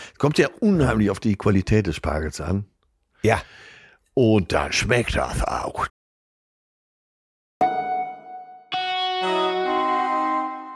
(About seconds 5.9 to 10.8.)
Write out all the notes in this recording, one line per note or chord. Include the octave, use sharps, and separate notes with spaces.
F#5
F#4
F#3 E4 D#5
C4 D#4 C6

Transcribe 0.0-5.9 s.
Kommt ja unheimlich auf die Qualität des Spargels an. Ja, Und dann schmeckt das auch.